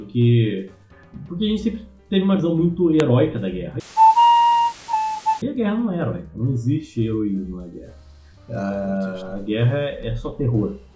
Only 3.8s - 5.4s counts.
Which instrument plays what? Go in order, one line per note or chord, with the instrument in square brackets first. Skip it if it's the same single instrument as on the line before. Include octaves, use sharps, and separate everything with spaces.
[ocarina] A5
A#5
A#5
A5
A5